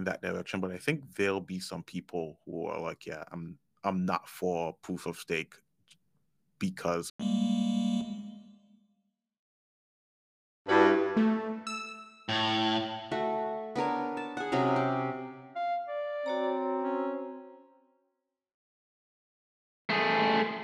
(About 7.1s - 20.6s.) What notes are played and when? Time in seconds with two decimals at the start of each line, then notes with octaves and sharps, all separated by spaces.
7.20 G3 G#3 A#3
10.68 G2 E4 F#4 B4
11.16 A3
11.67 E6
12.29 A2
13.12 A3 F#4
13.76 B3 D4 A#4 C#5
14.17 A5
14.37 G#4 F#5
14.52 C3 F#3 C#4 A#5
14.76 G4
15.56 F5
15.88 D5
16.26 C4 F#4 C#5 A#5
16.82 C#4
19.90 A3 G#4